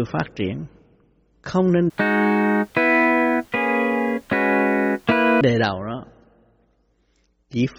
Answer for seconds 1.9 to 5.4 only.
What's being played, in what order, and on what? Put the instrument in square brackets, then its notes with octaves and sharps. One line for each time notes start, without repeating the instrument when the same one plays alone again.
[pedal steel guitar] G#3 D#4 F#4
B3 E4 B4
A#3 C#4 G#4 B4
G#3 C#4 F#4 B4
A#3 E4 B4